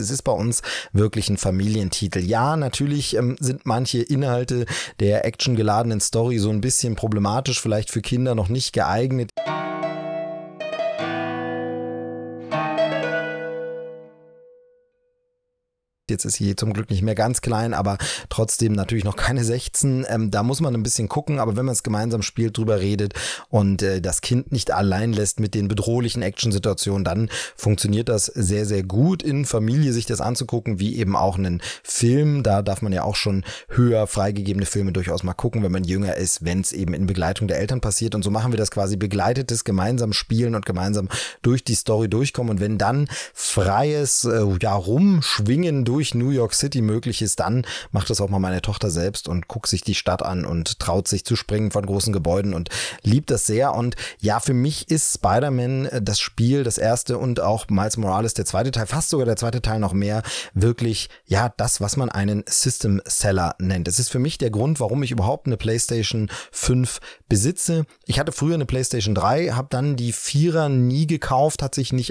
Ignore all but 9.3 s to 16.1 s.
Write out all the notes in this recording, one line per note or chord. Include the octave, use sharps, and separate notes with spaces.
E5
D#3 F#3
E5
D#5
D#5
E5
A2 E3 B3
D#3 A3 D#5
E5
C#5
B4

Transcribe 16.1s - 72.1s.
Jetzt ist sie zum Glück nicht mehr ganz klein, aber trotzdem natürlich noch keine 16. Ähm, da muss man ein bisschen gucken. Aber wenn man es gemeinsam spielt, drüber redet und äh, das Kind nicht allein lässt mit den bedrohlichen Action-Situationen, dann funktioniert das sehr, sehr gut in Familie sich das anzugucken, wie eben auch einen Film. Da darf man ja auch schon höher freigegebene Filme durchaus mal gucken, wenn man jünger ist, wenn es eben in Begleitung der Eltern passiert. Und so machen wir das quasi begleitetes, gemeinsam spielen und gemeinsam durch die Story durchkommen. Und wenn dann freies äh, ja, Rumschwingen durch New York City möglich ist, dann macht das auch mal meine Tochter selbst und guckt sich die Stadt an und traut sich zu springen von großen Gebäuden und liebt das sehr. Und ja, für mich ist Spider-Man äh, das Spiel, das erste und auch Miles Morales, der zweite Teil, fast sogar der zweite Teil noch mehr, wirklich, ja, das, was man einen System Seller nennt. Es ist für mich der Grund, warum ich überhaupt eine PlayStation 5 besitze. Ich hatte früher eine PlayStation 3, habe dann die Vierer nie gekauft, hat sich nicht